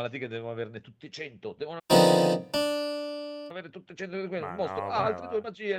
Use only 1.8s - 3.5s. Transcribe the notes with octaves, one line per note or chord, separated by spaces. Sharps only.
D3 D#3 F3 B3 C4 D#4
D4